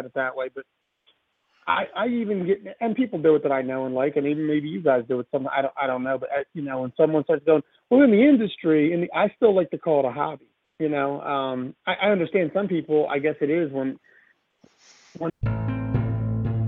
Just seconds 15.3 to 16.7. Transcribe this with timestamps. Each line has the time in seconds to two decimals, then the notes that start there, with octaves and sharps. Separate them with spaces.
15.43 A1 A2
15.68 C4
15.94 A1 A2
16.45 A2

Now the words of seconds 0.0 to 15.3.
at it that way. But I, I even get, and people do it that I know and like, and even maybe you guys do it. Some I don't, I don't know. But uh, you know, when someone starts going, well, in the industry, and I still like to call it a hobby. You know, um, I, I understand some people. I guess it is when when